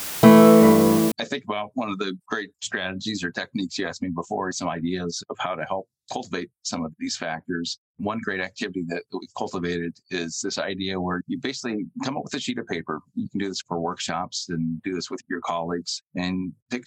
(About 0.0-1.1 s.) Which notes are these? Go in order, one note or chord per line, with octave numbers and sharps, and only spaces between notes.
E3 A3
G2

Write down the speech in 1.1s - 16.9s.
I think about one of the great strategies or techniques you asked me before, some ideas of how to help cultivate some of these factors. One great activity that we've cultivated is this idea where you basically come up with a sheet of paper. You can do this for workshops and do this with your colleagues and take a